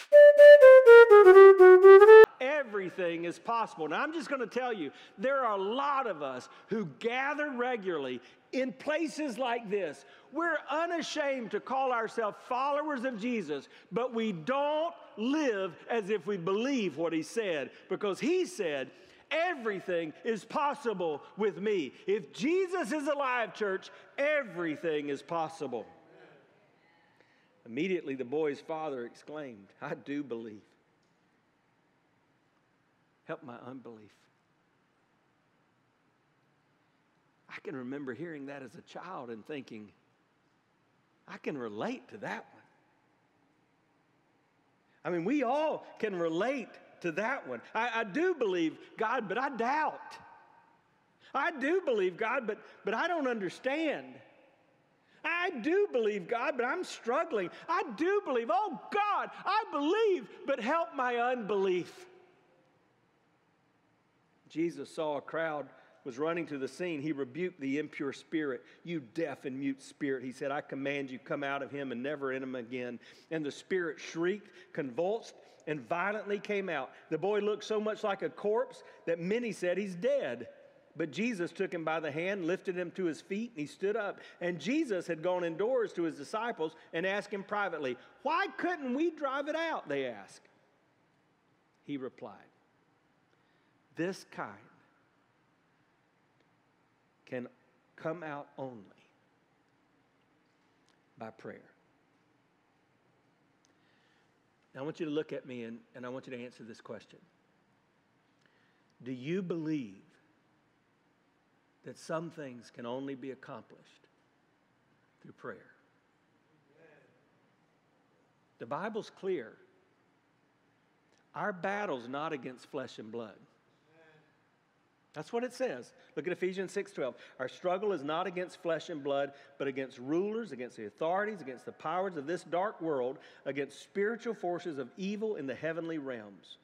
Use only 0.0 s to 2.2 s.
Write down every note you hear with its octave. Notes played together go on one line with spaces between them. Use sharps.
D5
D5
C5
A#4
G#4
F#4
G4
F#4
G4
G#4
A4